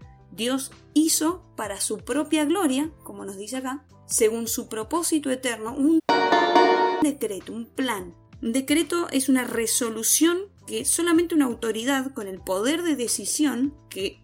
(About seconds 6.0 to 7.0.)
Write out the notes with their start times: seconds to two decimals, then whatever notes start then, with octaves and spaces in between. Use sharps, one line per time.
6.09 F#4 A#4
6.32 F4 A4
6.55 F#4 A#4